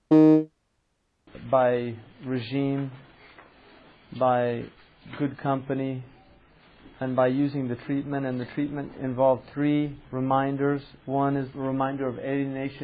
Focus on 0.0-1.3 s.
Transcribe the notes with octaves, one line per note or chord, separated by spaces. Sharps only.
D#3